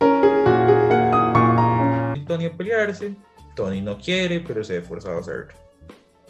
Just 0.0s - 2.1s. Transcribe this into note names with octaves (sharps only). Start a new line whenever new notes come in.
C#4 A#4
G#4
A#2 F#4
G#4
A#3 F#5
D#6
A#2 C#6
A#5
C#4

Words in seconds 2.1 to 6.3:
y Tony a pelearse. Tony no quiere, pero se ve forzado a hacerlo.